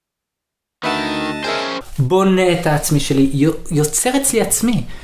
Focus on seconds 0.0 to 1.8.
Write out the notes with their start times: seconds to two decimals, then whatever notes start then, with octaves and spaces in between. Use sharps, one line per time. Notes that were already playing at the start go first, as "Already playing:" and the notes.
0.84 D2 D#3 B4 D#5 E5 F#5 A5
1.44 C#4 G#4 A#4 C5 E5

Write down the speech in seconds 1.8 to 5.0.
בונה את העצמי שלי, יו- יוצר אצלי עצמי.